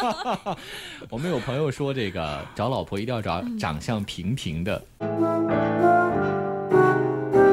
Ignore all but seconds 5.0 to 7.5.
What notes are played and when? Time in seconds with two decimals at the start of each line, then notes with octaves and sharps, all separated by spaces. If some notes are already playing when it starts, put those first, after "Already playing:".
Already playing: A2 E3 G#3
5.18 E4
5.48 A2 E3 A3 D4
5.80 F4
6.10 G2 D3 G3
6.71 C3 D#3 G#3 F#4
7.33 A#2 G3 C4 D#4 G4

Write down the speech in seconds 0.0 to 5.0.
我们有朋友说，这个找老婆一定要找长相平平的，